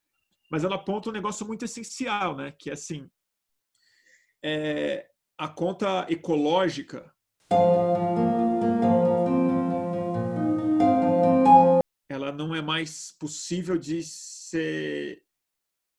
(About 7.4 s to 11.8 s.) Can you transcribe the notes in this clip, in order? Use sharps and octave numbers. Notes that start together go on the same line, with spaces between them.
F3 F5
F3
F3
A#3
F4
A#3
F3 F5
F3
C4
F3
F3
F3
A#2
D#4
D#4
C4 F5
F3
C4
F3 G#5